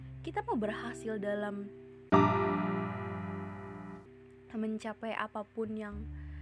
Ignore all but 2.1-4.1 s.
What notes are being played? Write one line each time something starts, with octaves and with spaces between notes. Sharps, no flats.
A#1 G2 A5 A#5 D6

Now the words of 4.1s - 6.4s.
mencapai apa pun yang